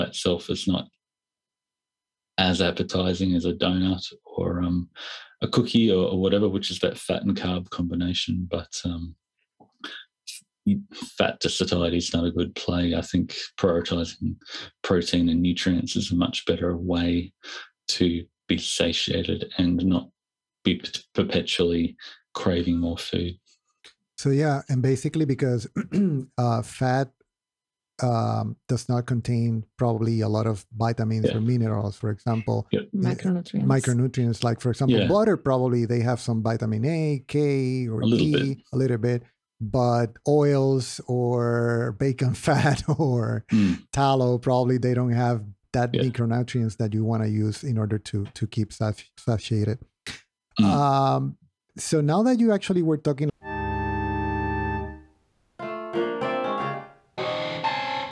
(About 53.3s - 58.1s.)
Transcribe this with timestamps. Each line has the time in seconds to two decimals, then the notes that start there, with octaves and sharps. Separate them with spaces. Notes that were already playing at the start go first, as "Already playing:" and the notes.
53.43 D2 G#2 D#4 G4 A5
55.59 A3 F4
55.93 F3 A#3 D4
56.21 C4 D5 E5
56.44 G#3 C#4
56.58 C#3 G4 D5 F5
57.18 B2 D3 E3 C4 C#5
57.64 C#4 C5 G#5 A5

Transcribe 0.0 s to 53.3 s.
itself is not as appetizing as a donut or um, a cookie or, or, whatever, which is that fat and carb combination. But um, fat to satiety is not a good play. I think prioritizing protein and nutrients is a much better way to be satiated and not be perpetually craving more food. So yeah, and basically because uh, fat um, does not contain probably a lot of vitamins yeah. or minerals, for example. Yep. Micronutrients. Micronutrients, like for example, yeah. butter probably they have some vitamin A, K, or a E, bit. a little bit but oils or bacon fat or mm. tallow probably they don't have that yeah. micronutrients that you want to use in order to to keep satiated. Mm. Um, so now that you actually were talking